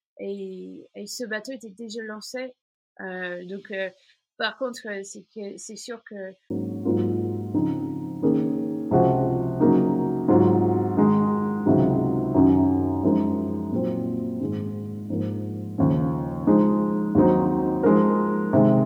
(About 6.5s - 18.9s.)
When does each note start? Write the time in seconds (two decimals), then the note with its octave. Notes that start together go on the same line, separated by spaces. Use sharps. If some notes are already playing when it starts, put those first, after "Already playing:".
Already playing: G#2 F#3 A#3 C#4
6.85 G#2 F#3 A#3 F4
7.54 C#3 F3 C4 D#4
8.23 D#3 A#3 C#4 G#4
8.91 C#2 C3 F3 C4 F#4
9.60 C#3 F#3 A#3 D#4
10.28 G#2 F#3 C4 F4
10.97 D#3 G#3 D#4
11.66 C#2 C3 D#3 F#3
12.34 F#2 D#3 F#3 C#4
13.03 F#2 F3 G#3 D#4 A#4
13.72 A#2 F#3 C4
14.41 G#2 D#3 G#3
15.10 G#2 F3 A#3
15.78 D#2 C#3 F3
16.47 F3 G#3 D#4
17.15 D#2 D#3 F#3 C4 D#4
17.83 F3 G#3 D#4 A#4
18.53 C3 D#3 G#3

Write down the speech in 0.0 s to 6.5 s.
et, et, ce bateau était déjà lancé. Euh, donc, euh, par contre, c'est c'est sûr que